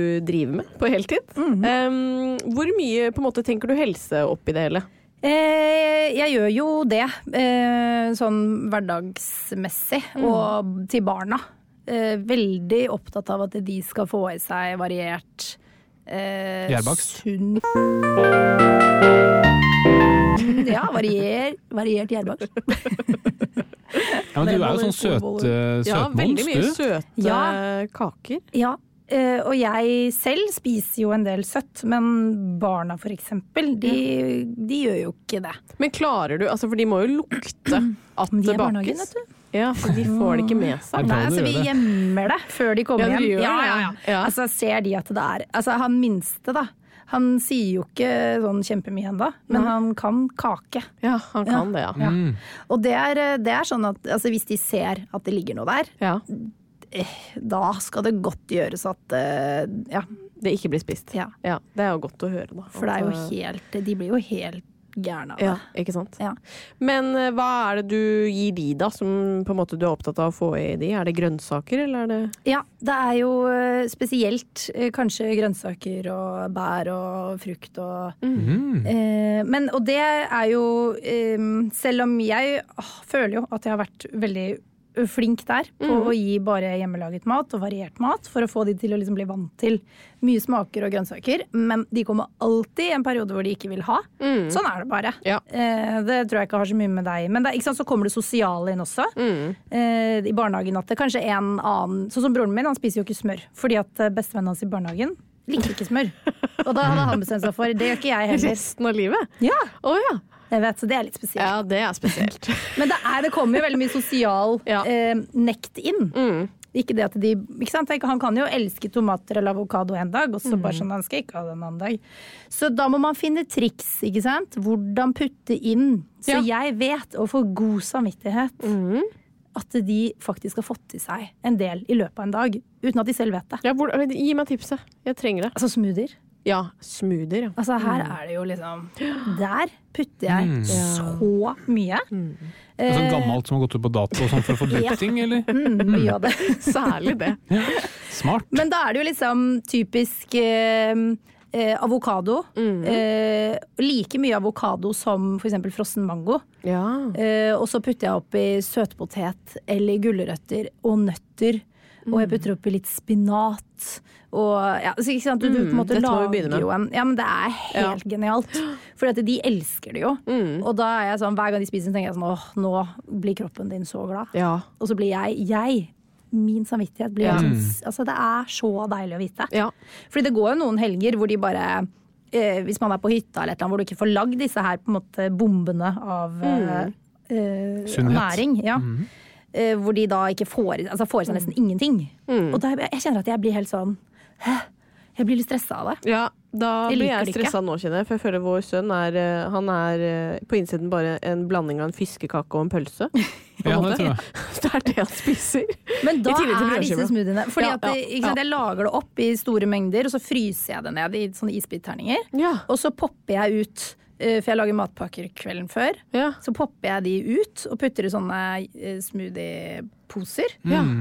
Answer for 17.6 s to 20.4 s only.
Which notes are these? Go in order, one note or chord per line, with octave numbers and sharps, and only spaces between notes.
A#4
A#2 C5
D5
G3 A#3
G5
F5
A#2 E5
E5
G3 A#3 F5
D2 A#5
C6
A#5
C3 E3 G3
A5